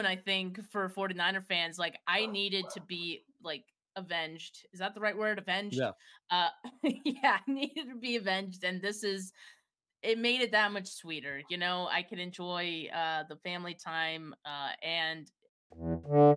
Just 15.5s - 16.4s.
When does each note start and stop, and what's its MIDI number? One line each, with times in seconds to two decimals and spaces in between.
15.73 15.93 40
16.06 16.31 50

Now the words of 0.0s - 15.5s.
I think for 49er fans, like I needed to be like avenged. Is that the right word? Avenged? Yeah. Uh, yeah, I needed to be avenged. And this is, it made it that much sweeter. You know, I could enjoy uh, the family time uh, and